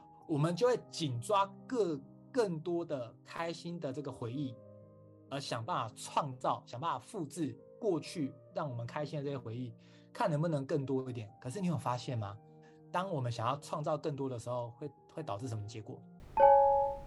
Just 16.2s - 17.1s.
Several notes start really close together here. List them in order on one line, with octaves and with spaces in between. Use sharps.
A5 C#5 G#5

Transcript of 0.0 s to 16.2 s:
我们就会紧抓更更多的开心的这个回忆，而想办法创造，想办法复制过去让我们开心的这些回忆。看能不能更多一点，可是你有发现吗？当我们想要创造更多的时候，会会导致什么结果？